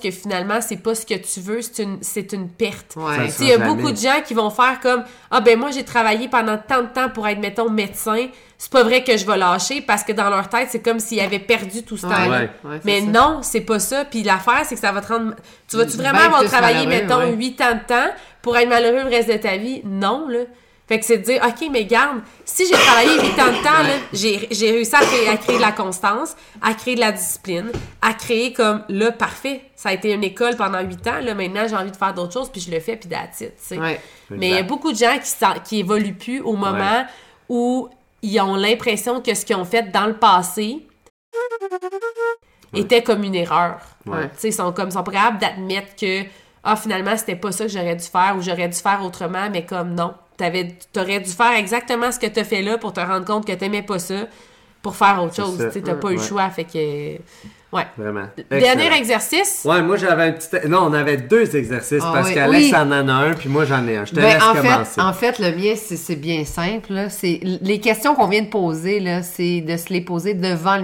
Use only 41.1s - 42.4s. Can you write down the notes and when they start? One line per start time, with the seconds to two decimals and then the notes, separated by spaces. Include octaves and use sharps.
41.34 A#4
41.41 B4
41.50 A#4
41.60 G4
41.70 F#4
41.82 F#4
41.91 G4
42.01 A#4
42.16 A#4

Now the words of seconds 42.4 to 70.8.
était comme une erreur. Ouais. Ils sont comme, sont capables d'admettre que, ah, finalement, c'était pas ça que j'aurais dû faire ou j'aurais dû faire autrement, mais comme non. T'avais, t'aurais dû faire exactement ce que t'as fait là pour te rendre compte que t'aimais pas ça pour faire autre chose. t'as pas eu le Ouais. choix, fait que. Ouais. Vraiment. Dernier exercice? Ouais, moi j'avais un petit. Non, on avait deux exercices Ah parce oui, qu'Alex oui. en a un, puis moi j'en ai un. Je te Ben, laisse en, commencer. fait, en fait, le mien, c'est bien simple. là. C'est Les questions qu'on vient de poser, là, c'est de se les poser devant le